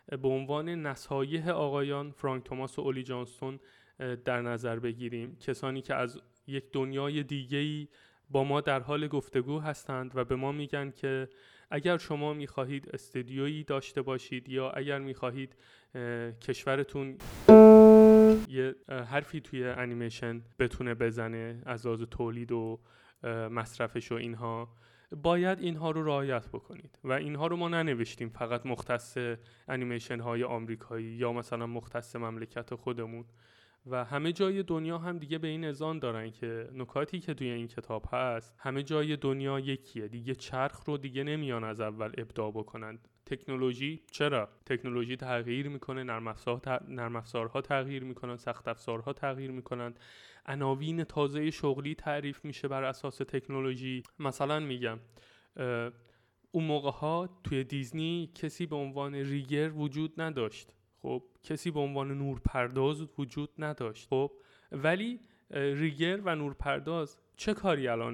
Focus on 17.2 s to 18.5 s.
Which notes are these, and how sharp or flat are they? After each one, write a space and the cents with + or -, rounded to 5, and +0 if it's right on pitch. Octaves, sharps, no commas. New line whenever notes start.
A3 -15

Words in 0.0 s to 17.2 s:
به عنوان نصایح آقایان فرانک توماس و اولی جانستون در نظر بگیریم. کسانی که از یک دنیای دیگه‌ای با ما در حال گفتگو هستند و به ما میگن که اگر شما می‌خواهید استدیویی داشته باشید یا اگر می‌خواهید کشورتون